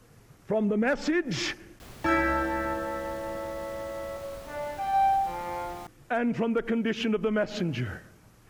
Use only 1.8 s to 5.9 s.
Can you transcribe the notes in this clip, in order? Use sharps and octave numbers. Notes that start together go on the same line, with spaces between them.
C#2 E4 C#5 E5 A5 E6 G6 B6
D4
G5
F3